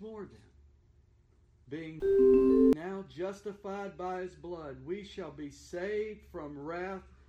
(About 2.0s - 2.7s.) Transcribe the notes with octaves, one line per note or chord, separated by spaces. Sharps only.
G4
C4
C4
A4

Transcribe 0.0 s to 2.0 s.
more then, being